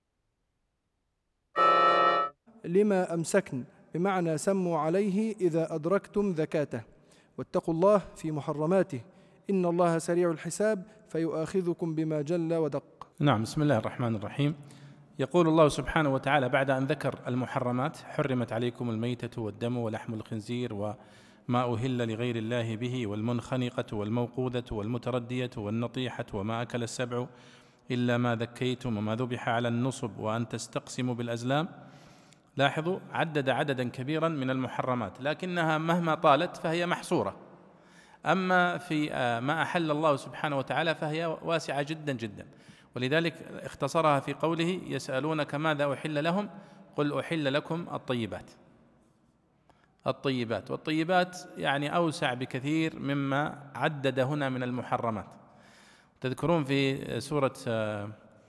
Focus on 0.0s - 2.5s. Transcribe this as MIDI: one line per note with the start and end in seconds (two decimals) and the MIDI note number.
1.57 2.23 36
1.57 2.23 49
1.57 2.23 53
1.57 2.23 74
1.57 2.23 75
1.57 2.23 88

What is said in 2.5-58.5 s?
لما أمسكن بمعنى سموا عليه إذا أدركتم ذكاته. واتقوا الله في محرماته. إن الله سريع الحساب فيؤاخذكم بما جل ودق. نعم بسم الله الرحمن الرحيم. يقول الله سبحانه وتعالى بعد أن ذكر المحرمات حرمت عليكم الميتة والدم ولحم الخنزير وما أهل لغير الله به والمنخنقة والموقوذة والمتردية والنطيحة وما أكل السبع إلا ما ذكيتم وما ذبح على النصب وأن تستقسموا بالأزلام. لاحظوا عدد عددا كبيرا من المحرمات لكنها مهما طالت فهي محصورة. أما في آه، ما أحل الله سبحانه وتعالى فهي واسعة جدا جدا. ولذلك اختصرها في قوله يسألونك ماذا أحل لهم؟ قل أحل لكم الطيبات. الطيبات. والطيبات يعني أوسع بكثير مما عدد هنا من المحرمات. تذكرون في سورة آه،